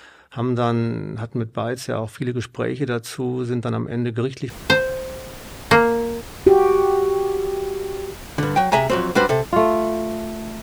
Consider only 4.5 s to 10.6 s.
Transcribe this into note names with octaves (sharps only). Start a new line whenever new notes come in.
C5
A#3
F#4 G4
G2 D3
F#3 G5
C3 G#4 E5 G#5 A#5
F2 F#3 C4
G3 D4 F#4 B4 C5
C3 A4
A3 F4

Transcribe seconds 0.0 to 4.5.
haben dann, hatten mit Beiz ja auch viele Gespräche dazu, sind dann am Ende gerichtlich